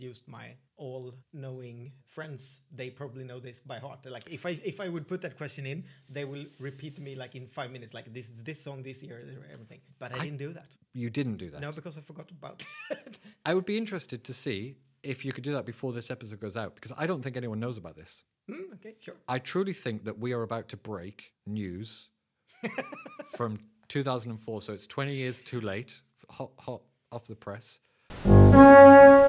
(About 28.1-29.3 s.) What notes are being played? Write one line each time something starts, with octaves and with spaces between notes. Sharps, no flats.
G1
C#4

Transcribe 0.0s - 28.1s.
use my all-knowing friends. They probably know this by heart. Like, if I if I would put that question in, they will repeat to me like in five minutes, like this is this song this year, everything. But I, didn't do that. You didn't do that. No, because I forgot about. it. I would be interested to see if you could do that before this episode goes out because I don't think anyone knows about this. Hmm, okay, sure. I truly think that we are about to break news from 2004. So it's 20 years too late, hot, hot off the press.